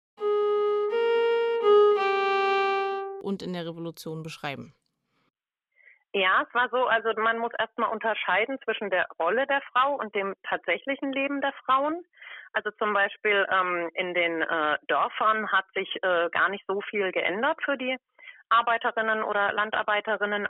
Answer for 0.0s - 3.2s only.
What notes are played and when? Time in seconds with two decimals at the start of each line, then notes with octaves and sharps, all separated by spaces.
0.19 G#4
0.91 A#4
1.63 G#4
1.98 G4